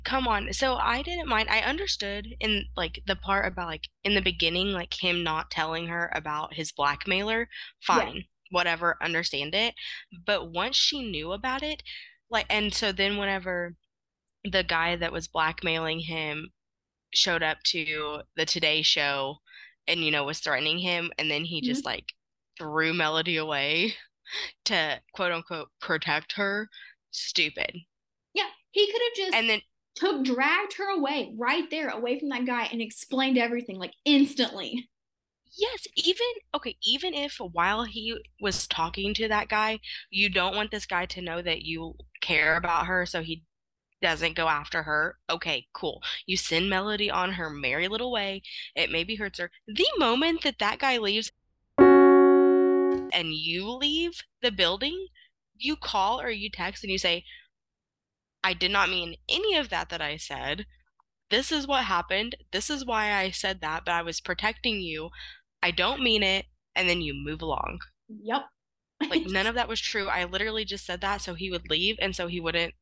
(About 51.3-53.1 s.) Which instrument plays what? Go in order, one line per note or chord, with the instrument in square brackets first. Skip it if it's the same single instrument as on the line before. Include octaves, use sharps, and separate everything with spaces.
[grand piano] C#4 F#4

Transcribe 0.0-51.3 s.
come on. So I didn't mind. I understood in like the part about like in the beginning, like him not telling her about his blackmailer. yeah. Fine. Whatever, understand it. But once she knew about it, like, and so then whenever the guy that was blackmailing him showed up to the Today Show and, you know, was threatening him, and then he Mhm. just like threw Melody away to quote unquote protect her. Stupid. Yeah, he could have just And then took dragged her away right there away from that guy and explained everything like instantly. Yes, even okay, even if while he was talking to that guy, you don't want this guy to know that you care about her, so he doesn't go after her. Okay, cool. You send Melody on her merry little way. It maybe hurts her. The moment that that guy leaves